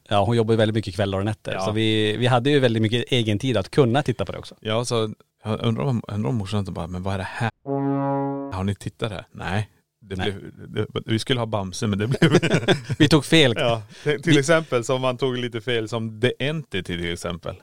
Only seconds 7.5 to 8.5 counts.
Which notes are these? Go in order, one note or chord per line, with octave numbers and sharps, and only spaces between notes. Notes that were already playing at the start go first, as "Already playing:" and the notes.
C#3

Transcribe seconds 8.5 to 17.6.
Har ni tittat här? Nej. Det. Blev, det, vi skulle ha Bamse men det blev.. Vi tog fel. ja, till, till exempel som man tog lite fel som The Entity till exempel.